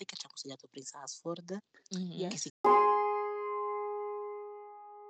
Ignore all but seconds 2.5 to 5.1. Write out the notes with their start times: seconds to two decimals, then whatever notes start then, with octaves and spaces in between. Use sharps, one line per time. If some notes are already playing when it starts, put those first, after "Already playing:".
2.64 G#4 C6